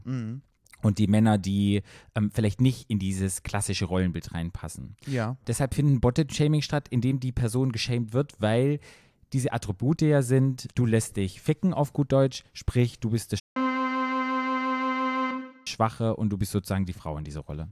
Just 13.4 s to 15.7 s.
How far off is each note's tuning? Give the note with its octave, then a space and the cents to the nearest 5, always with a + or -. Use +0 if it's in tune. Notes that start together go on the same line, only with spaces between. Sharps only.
C4 -15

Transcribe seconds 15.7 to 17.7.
Schwache und du bist sozusagen die Frau in dieser Rolle.